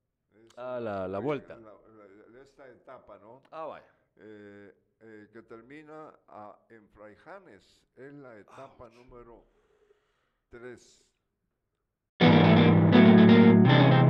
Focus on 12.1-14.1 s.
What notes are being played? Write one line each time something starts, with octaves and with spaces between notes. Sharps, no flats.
G#2 E3 G3 B3
A#3
A3
A#3
A2 F#3 A3 B3
A#3
A3
A#3
C3 E3 G#3 D4
C#4
C4